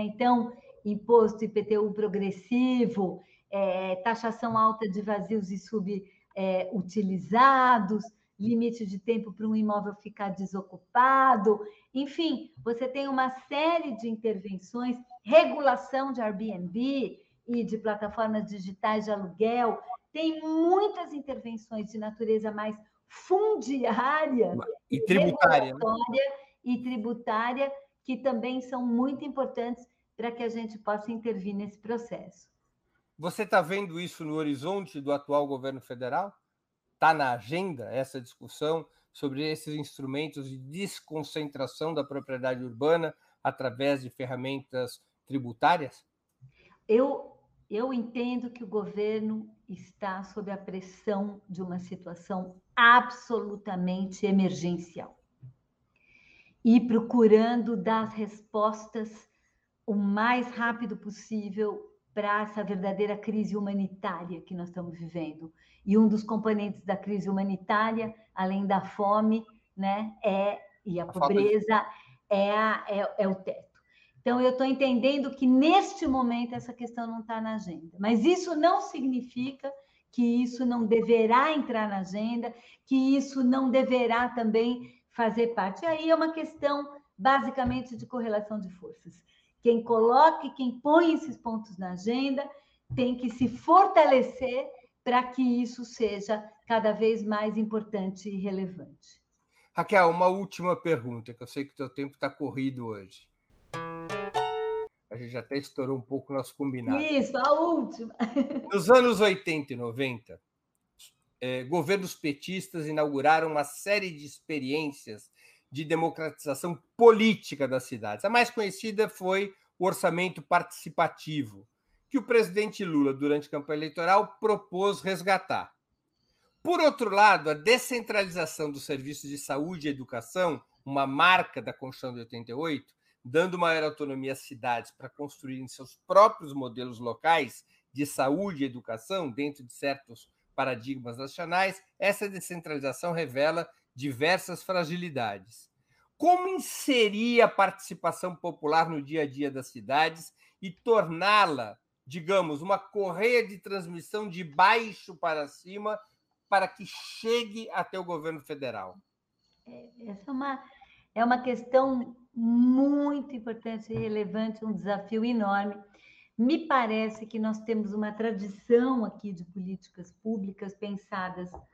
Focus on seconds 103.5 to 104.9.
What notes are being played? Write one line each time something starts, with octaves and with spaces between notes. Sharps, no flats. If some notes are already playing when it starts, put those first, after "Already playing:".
E3
G3 G#3
A4 F#5 A#5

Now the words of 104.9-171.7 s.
A gente até estourou um pouco o nosso combinado. Isso, a última. Nos anos 80 e 90, eh, governos petistas inauguraram uma série de experiências de democratização política das cidades. A mais conhecida foi o orçamento participativo, que o presidente Lula, durante a campanha eleitoral, propôs resgatar. Por outro lado, a descentralização dos serviços de saúde e educação, uma marca da Constituição de 88, dando maior autonomia às cidades para construírem seus próprios modelos locais de saúde e educação dentro de certos paradigmas nacionais, essa descentralização revela diversas fragilidades. Como inserir a participação popular no dia a dia das cidades e torná-la, digamos, uma correia de transmissão de baixo para cima para que chegue até o governo federal? É, essa é uma, é uma questão muito importante e relevante, um desafio enorme. Me parece que nós temos uma tradição aqui de políticas públicas pensadas